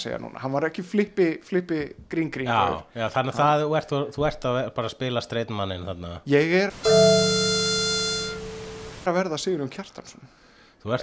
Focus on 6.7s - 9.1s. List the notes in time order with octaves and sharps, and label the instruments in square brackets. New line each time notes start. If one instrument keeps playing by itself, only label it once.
[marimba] A2 D#3 F#3 [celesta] A4 [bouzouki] E5 [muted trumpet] F5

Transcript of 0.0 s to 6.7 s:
segja núna. Hann var ekki flippi, flippi grín grín Já, gaur. já þannig að það, þú, ert, þú ert að ver- bara að spila streitmannin ég er